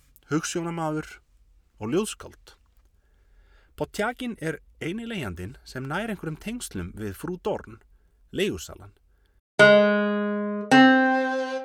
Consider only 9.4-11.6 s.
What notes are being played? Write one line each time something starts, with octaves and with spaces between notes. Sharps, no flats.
G#3
C4